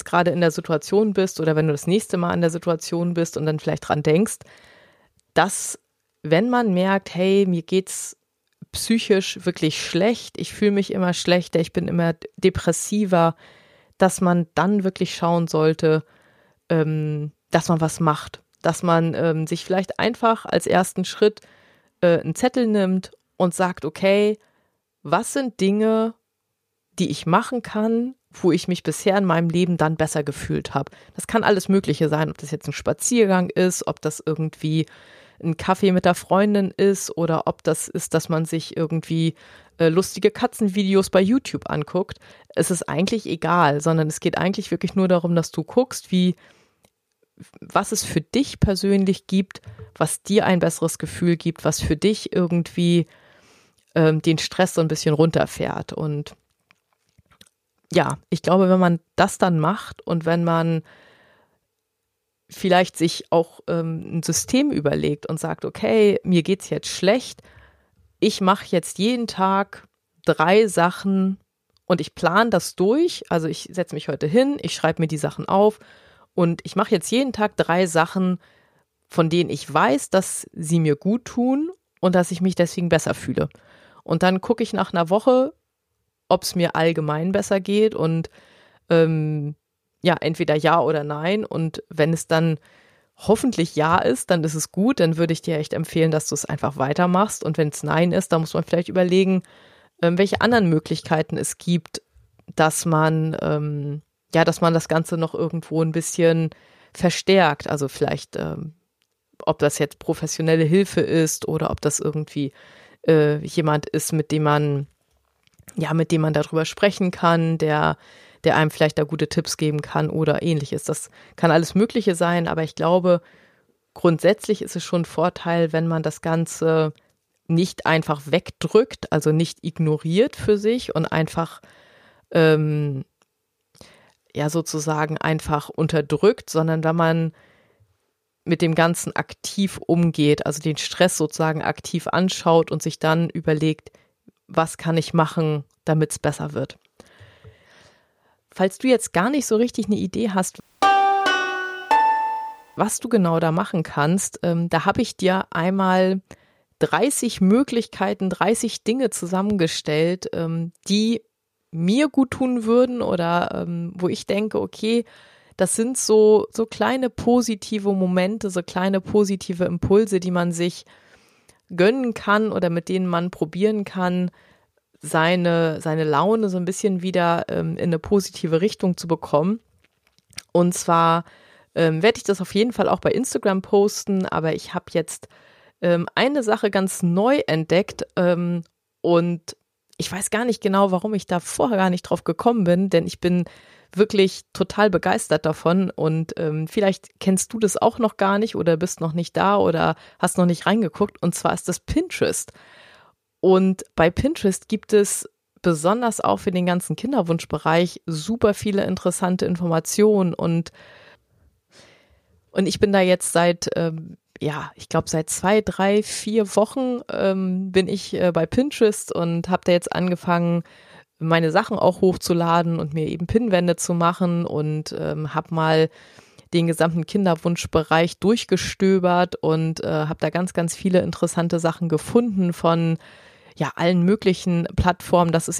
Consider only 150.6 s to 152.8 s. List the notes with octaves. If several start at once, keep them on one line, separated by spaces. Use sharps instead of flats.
G4
F#4
A5